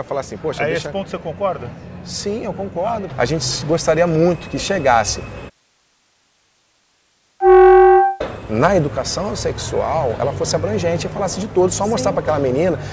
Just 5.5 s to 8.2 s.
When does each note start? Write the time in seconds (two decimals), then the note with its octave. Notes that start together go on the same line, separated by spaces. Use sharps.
7.42 F#4 G5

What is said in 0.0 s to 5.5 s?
falar assim, poxa, A deixa... esse ponto você concorda? Sim, eu concordo. A gente gostaria muito que chegasse